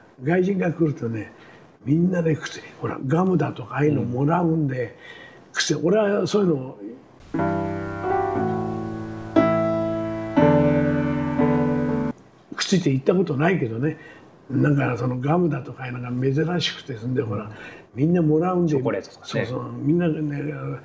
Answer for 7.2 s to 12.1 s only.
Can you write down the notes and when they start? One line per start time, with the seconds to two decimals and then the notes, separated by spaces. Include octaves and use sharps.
7.34 G2 E3
8.04 F#4
8.10 G4
8.35 A2 E3 F#4
9.36 A2 E3 E4
10.37 E2 D3 D4
11.38 E2 D3 B3
11.89 A3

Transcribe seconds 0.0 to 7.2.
外人が来るとねみんなね癖ほらガムだとかああいうのもらうんで、癖俺はそういうの